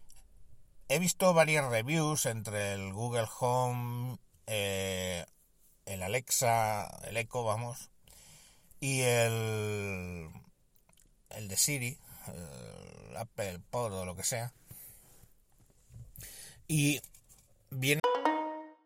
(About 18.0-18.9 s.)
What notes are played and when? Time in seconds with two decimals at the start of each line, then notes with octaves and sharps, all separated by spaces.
18.04 B4
18.15 C#4
18.25 D#4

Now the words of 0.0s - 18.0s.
He visto varias reviews entre el Google Home, eh, el Alexa, el Echo, vamos, y el, el de Siri, el Apple Pod o lo que sea. Y bien